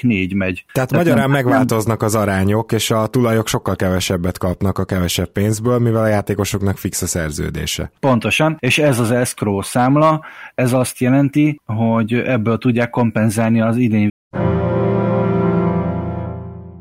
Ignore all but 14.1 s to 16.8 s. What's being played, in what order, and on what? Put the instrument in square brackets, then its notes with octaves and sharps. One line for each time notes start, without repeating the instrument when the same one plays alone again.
[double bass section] F2 A#2 E3 F3 G3